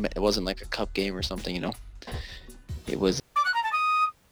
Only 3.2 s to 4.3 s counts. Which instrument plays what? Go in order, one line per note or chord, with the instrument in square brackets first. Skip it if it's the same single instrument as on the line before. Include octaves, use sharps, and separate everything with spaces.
[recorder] D6
F#6
A#5
A5
D#6